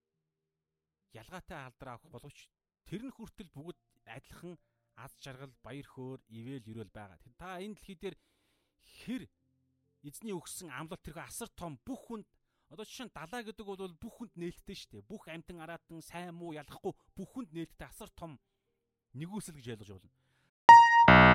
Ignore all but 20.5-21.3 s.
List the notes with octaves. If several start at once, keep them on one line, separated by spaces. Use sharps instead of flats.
A#5
B1